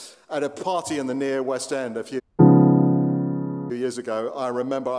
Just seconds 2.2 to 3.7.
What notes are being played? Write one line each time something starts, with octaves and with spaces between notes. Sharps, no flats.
C#3 F3 G#3 B3 D#4